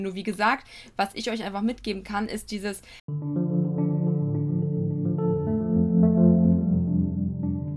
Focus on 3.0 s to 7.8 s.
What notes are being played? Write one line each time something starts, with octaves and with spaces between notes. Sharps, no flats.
D3
D4
F3
D3
D3
D4
F3
D3
A2
D4
F3
A4
A2
D4
F3
A4
F2
A3
F3
F2
F2
A3
F3
F2
F2
G3
C3
D4
F2
G3
C3
D4
D3